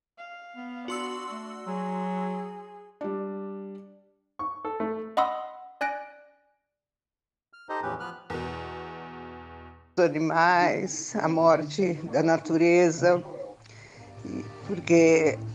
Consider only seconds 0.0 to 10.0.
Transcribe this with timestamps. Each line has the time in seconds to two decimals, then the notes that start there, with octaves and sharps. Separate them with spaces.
0.18 F5
0.57 B3
0.88 D4 F#4 C6 E6
1.31 A3
1.67 F#3 G#4
3.01 G3 D4
4.39 C#6
4.65 A4
4.80 A3
5.17 D#5 F#5 B5 C6 D#6 E6
5.81 D5 G#5 F#6 A#6 D7
7.53 F6
7.69 D#4 G4 A4 C5 D#5 A#5
7.83 E2 A2 F3 C#4 G4 B4
8.00 F3 B3 B4 F6 F#6
8.30 E2 B2